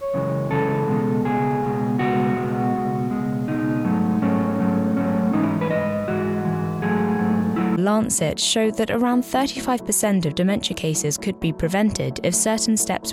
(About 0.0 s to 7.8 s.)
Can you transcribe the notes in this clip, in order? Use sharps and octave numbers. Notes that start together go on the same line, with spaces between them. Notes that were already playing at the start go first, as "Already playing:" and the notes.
Already playing: C#5
F#2 C#3 E3 G#3
F#2 C#3 E3 G#3 A4
C#2 B2 G#3
C#2 B2 G#3 G#4
C#2 B2 G#3
C#2 B2 G#3 F#4
C#2 B2 G#3
C#2 B2 G#3
C#2 B2 G#3
C#2 B2 G#3 D#4
G#2 F#3 A3
G#2 F#3 A3 C#4
G#2 F#3 A3
G#2 F#3 A3 C#4
G#2 E3 G#3 D#4
E4
B4
G#2 E3 G#3 D#5
G#2 E3 G#3 F#4
G#2 E3 G#3
G#2 F#3 A3 G#4
G#2 F#3 A3
F#3 A3 E4